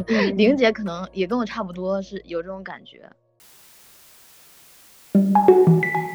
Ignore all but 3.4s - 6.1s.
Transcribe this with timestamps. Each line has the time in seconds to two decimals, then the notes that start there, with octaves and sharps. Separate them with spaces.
5.15 G3
5.35 G#5
5.48 F#4
5.67 E3
5.83 B6
5.95 G#5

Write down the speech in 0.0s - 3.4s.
玲姐可能也跟我差不多是有这种感觉，